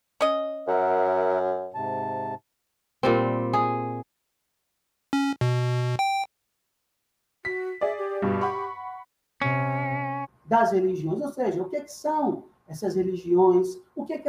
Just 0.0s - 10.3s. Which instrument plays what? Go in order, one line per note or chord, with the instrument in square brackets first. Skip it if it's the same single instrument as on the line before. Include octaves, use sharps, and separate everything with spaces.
[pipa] C#4 D#5
[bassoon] F#2 [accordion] A#4 E5 F#5
[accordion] G#2 C3 A5
[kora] A#2 G3 C4
G#4
[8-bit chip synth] C#4
B2
G5
[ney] F#4 [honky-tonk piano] B6
[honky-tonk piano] G#4 D5 [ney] E5
[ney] G4
[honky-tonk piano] G2 B2 G3
F#5 B5 C#6
[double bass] C3 [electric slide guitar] C#4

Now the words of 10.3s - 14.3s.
das religiões, ou seja, o que, é que são essas religiões, o que é que